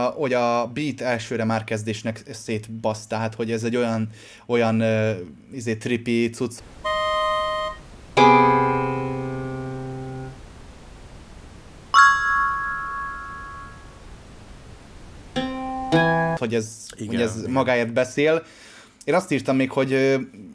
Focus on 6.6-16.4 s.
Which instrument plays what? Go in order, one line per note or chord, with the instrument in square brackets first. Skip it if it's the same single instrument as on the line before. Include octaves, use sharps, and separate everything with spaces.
[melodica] D#5 C6
[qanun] C3 B3 G#4 D6
[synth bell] C#6 E6 F6 G#6
[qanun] C4
E3 G#5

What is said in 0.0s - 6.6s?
hogy a beat elsőre már kezdésnek szétbasz, tehát hogy ez egy olyan, olyan izé, trippy cucc,